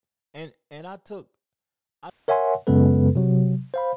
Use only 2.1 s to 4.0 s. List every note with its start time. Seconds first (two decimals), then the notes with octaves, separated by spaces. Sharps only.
2.28 A#4 C#5 E5 F#5 G#5 C6
2.67 F#2 C#3 G#3 B3 A4 B4
3.16 C3 F#3
3.74 C5 F5 B5